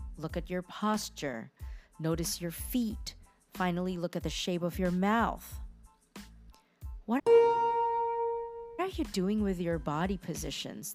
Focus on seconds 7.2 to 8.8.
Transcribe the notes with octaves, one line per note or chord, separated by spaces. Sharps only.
A#4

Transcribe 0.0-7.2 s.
Look at your posture. Notice your feet. Finally, look at the shape of your mouth. What